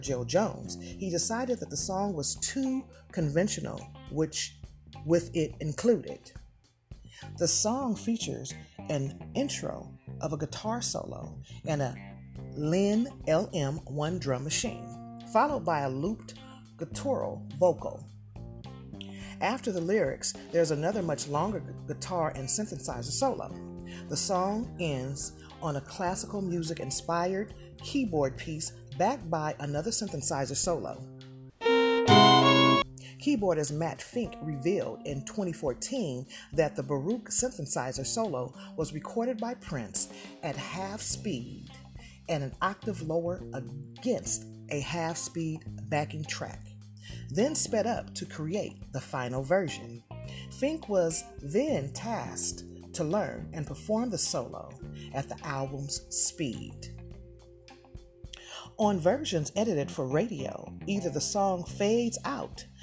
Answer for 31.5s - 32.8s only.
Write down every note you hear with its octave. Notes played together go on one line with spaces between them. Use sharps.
C4 A#4
C3 G#3 E4 F#5 C6
C#5 C#6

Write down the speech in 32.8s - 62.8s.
Keyboardist Matt Fink revealed in 2014 that the Baroque synthesizer solo was recorded by Prince at half speed and an octave lower against a half speed backing track, then sped up to create the final version. Fink was then tasked to learn and perform the solo at the album's speed. On versions edited for radio, either the song fades out